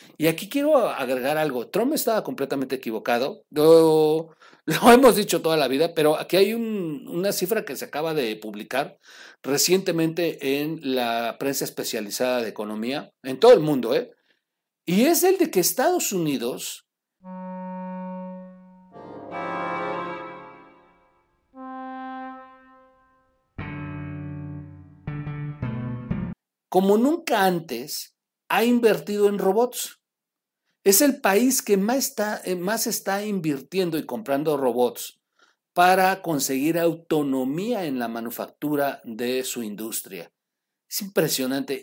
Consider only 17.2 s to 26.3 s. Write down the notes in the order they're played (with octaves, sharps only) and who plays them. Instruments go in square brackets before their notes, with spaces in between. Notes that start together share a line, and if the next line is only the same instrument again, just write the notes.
[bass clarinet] F#3
[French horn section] D2 G#2 C#3 [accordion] F3 A#3
[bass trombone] F3 [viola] E4 C#5 [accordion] F4 G4
[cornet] C4
[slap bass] F#2 D3
D3
D3
B2 A3
C2 F3 G3 A#3